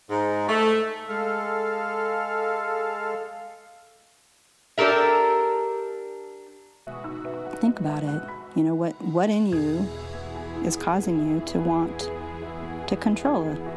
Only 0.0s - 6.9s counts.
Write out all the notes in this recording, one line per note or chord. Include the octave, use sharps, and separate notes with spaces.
G#2
A3
G#3 A4 F5
D4 G4 A4 A#4 E5